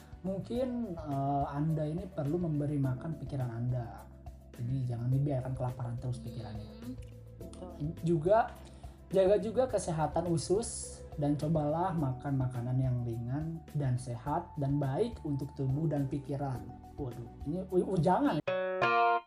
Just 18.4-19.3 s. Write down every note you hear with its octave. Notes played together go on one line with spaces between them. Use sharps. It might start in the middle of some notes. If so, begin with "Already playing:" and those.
F#3
A#3 F4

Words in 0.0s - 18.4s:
mungkin eh, Anda ini perlu memberi makan pikiran Anda. Jadi jangan dibiarkan kelaparan terus pikirannya Hmm, juga jaga juga kesehatan usus dan cobalah makan makanan yang ringan dan sehat dan baik untuk tubuh dan pikiran. Waduh, ini ujangan